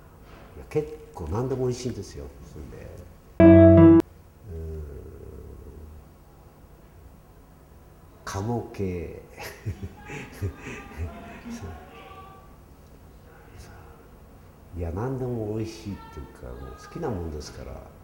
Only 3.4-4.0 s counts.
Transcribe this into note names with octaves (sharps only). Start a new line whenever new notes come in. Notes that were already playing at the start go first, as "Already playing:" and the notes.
Already playing: F#2 E4
E3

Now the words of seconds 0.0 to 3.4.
ういや結構何でも美味しいんですよ。それで。